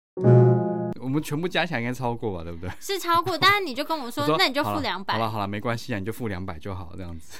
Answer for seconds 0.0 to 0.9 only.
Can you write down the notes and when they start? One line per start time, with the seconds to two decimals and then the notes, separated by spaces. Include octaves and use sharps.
0.17 F#3
0.24 B2 F3 G#3